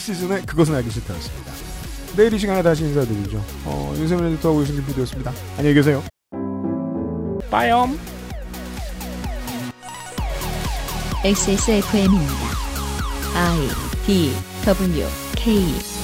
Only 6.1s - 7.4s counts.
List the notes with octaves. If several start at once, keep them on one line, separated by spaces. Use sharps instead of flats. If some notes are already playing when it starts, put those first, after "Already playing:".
G2 G3 C4 E4
A2 E3 C4 E4
E2 E3 A3
A2 G3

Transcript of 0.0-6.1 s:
시즌에 그것은 알기 싫다였습니다. 내일 이 시간에 다시 인사드리죠. 어, 윤세민 에디터하고 유승균 PD였습니다. 안녕히 계세요.